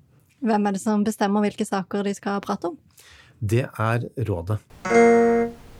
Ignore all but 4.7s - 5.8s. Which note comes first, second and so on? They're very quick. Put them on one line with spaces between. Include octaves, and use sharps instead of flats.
F#3 A#2 A#3